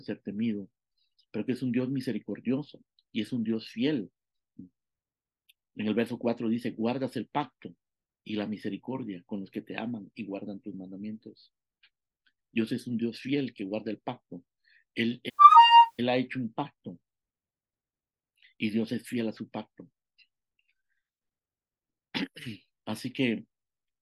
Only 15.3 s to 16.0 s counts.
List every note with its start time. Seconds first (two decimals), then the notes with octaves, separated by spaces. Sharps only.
15.40 D6
15.48 D#6
15.55 A#5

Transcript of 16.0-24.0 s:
ha hecho un pacto y Dios es fiel a su pacto. Así que